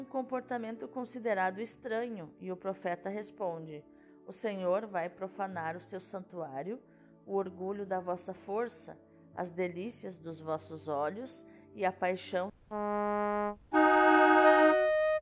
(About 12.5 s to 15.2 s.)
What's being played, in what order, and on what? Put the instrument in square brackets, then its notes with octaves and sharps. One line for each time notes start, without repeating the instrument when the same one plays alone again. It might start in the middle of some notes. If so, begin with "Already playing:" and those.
[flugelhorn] G#3
[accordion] D#4 [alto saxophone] F#4 [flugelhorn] G#5
[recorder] D#5